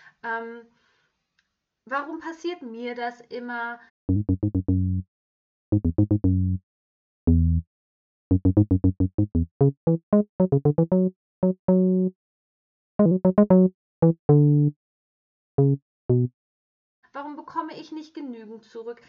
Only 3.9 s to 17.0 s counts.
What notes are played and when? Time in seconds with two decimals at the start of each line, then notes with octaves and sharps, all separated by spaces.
4.09 F#2
4.16 G#2
4.29 F#2
4.43 G#2
4.55 F#2
4.68 F#2
5.72 G#2
5.85 E2
5.98 G#2
6.11 G#2
6.24 F#2
7.27 E2
8.31 F#2
8.45 F#2
8.57 G#2
8.71 F#2
8.84 F#2
9.00 F#2
9.18 G#2
9.35 E2
9.61 C#3
9.87 E3
10.13 G#3
10.40 F#3
10.52 C#3
10.65 D3
10.78 E3
10.92 F#3
11.43 F#3
11.68 F#3
12.99 G#3
13.06 E3
13.11 F#3
13.25 F#3
13.38 G#3
13.50 F#3
14.02 E3
14.29 D3
15.58 C#3
16.10 B2